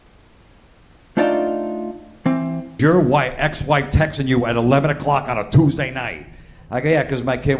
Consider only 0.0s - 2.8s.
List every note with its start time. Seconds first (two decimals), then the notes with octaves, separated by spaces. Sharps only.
1.17 A3 D4 D#4 F4 D5 A5
2.26 E3 C4